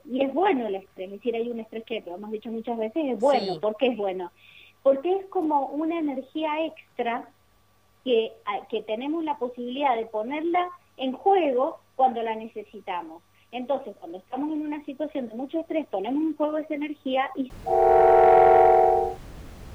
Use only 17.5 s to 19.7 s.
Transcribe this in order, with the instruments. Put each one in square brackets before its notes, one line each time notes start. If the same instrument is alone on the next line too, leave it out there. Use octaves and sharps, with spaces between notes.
[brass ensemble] F#4 A4 A#4 E5 F#5 G5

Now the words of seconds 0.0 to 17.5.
Y es bueno el estrés, es decir, hay un estrés que, lo hemos dicho muchas veces, es bueno. ¿Por qué es bueno? Porque es como una energía extra que, que tenemos la posibilidad de ponerla en juego cuando la necesitamos. Entonces, cuando estamos en una situación de mucho estrés, ponemos en juego esa energía y